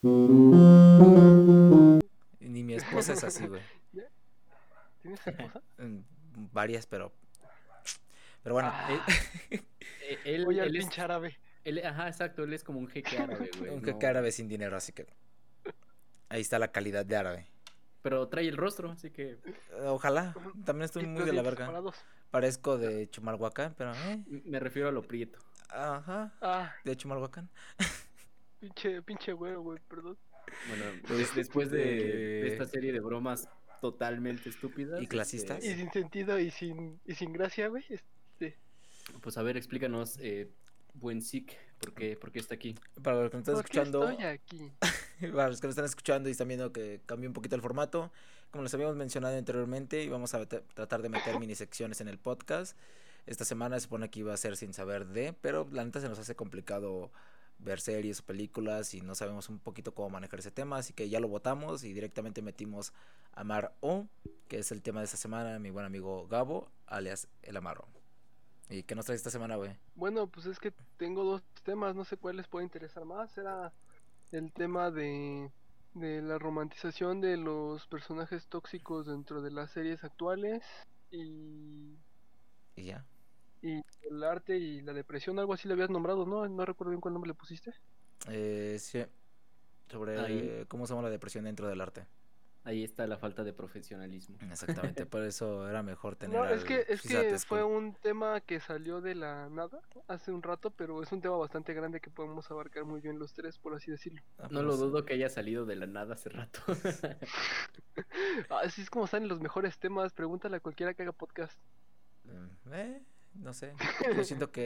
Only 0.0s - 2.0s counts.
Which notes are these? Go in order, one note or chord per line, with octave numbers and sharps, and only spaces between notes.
B2
C3
F3
F#3
F3
F3
D#3